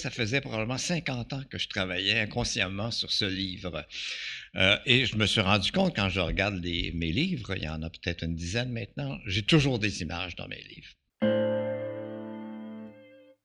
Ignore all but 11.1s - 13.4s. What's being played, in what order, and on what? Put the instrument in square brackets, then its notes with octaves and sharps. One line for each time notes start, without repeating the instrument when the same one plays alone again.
[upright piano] A2 [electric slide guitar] D4 C5